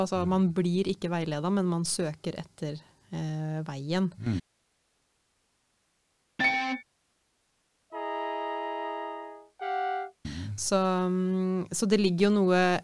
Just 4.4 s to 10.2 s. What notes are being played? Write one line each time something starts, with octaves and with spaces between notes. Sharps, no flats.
C4 G5 A6 C#7
E4 G#4 D#5 A#5
G4 F5 F#5